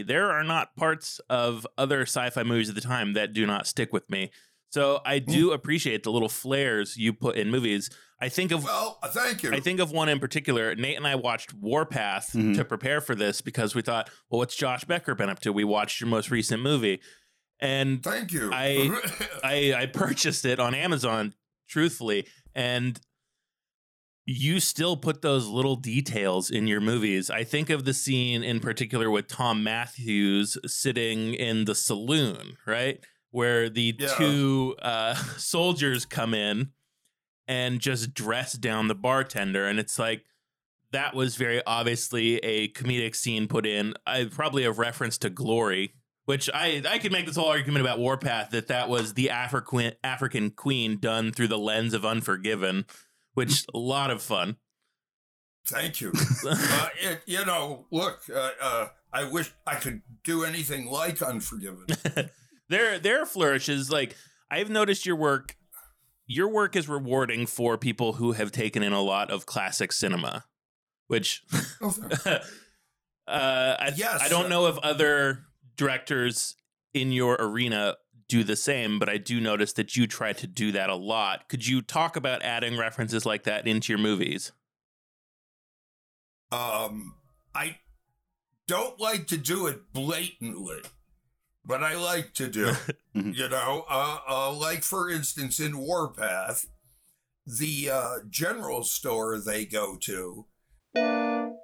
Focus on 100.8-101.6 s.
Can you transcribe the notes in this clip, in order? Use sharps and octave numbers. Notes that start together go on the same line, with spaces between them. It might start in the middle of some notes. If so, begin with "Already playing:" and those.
A#3 D4 B4 E5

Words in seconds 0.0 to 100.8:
There are not parts of other sci fi movies at the time that do not stick with me. So I do appreciate the little flares you put in movies. I think of Well, thank you. I think of one in particular. Nate and I watched Warpath Mhm. to prepare for this because we thought, well, what's Josh Becker been up to? We watched your most recent movie, and thank you. I- I I purchased it on Amazon, truthfully, and you still put those little details in your movies. I think of the scene in particular with Thom Mathews sitting in the saloon, right? Where the Yeah. two uh, soldiers come in and just dress down the bartender. And it's like, that was very obviously a comedic scene put in. I probably a reference to Glory, which I I could make this whole argument about Warpath that that was the African African Queen done through the lens of Unforgiven, which a lot of fun. Thank you. uh, it, you know, look, uh, uh, I wish I could do anything like Unforgiven. There there are flourishes like I've noticed your work. Your work is rewarding for people who have taken in a lot of classic cinema, which Oh, uh, I, Yes. I don't know if other directors in your arena do the same, but I do notice that you try to do that a lot. Could you talk about adding references like that into your movies? um, I don't like to do it blatantly, but I like to do. it. Mhm. you know, uh, uh, like for instance, in Warpath, the uh, general store they go to